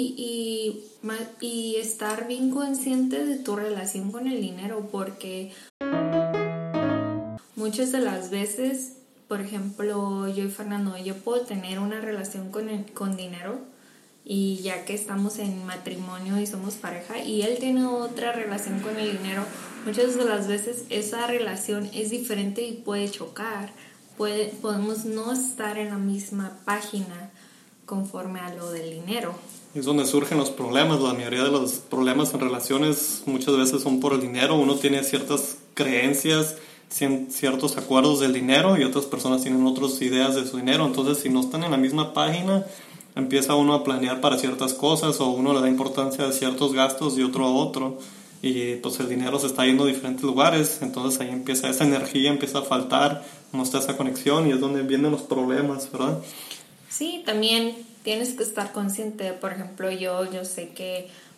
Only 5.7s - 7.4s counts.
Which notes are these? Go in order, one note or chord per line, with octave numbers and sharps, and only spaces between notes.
C#4
E3 D#4
E4
E3 G#4
A2 D#4
C#4
D#4
A2